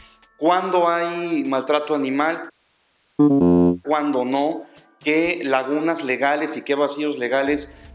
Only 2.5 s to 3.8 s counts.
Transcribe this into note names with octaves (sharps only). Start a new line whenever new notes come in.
D3
C#3
F2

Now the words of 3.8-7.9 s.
¿Cuándo no? Qué lagunas legales y qué vacíos legales